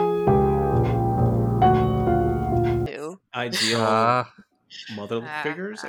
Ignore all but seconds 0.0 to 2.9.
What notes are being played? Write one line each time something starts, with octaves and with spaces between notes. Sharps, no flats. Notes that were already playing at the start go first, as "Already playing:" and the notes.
Already playing: F3 G#4 G#5
C#2 G4 G5
A#1
A#1
D2 F#4 F#5
D2 F4 F5
A#1 F4 F5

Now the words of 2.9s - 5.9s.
to, Ideal uh, mother Ah, figures, ah.